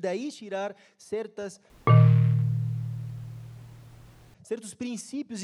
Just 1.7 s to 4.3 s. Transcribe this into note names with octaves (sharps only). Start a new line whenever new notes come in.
A#2 D#3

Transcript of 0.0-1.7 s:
daí tirar certas,